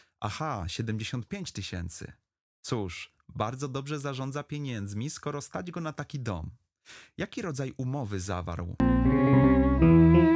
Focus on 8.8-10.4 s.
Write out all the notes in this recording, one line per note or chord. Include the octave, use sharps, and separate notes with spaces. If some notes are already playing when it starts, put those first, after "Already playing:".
Already playing: A#1 A#2 C4
C3 C#4
C#3
C3
C#3
C2 C3
C2 C3
E2 E3 E4
F3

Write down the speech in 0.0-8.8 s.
Aha, 75 tysięcy. Cóż, bardzo dobrze zarządza pieniędzmi, skoro stać go na taki dom. Jaki rodzaj umowy zawarł?